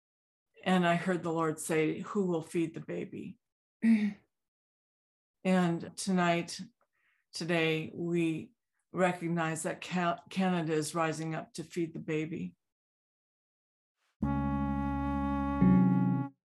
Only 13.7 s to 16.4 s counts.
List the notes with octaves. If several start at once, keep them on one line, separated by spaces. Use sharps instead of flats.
C#2 G#3 A3 C#4
C3 E3 F#3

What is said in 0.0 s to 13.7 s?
And I heard the Lord say, Who will feed the baby? and tonight, today, we recognize that Canada is rising up to feed the baby.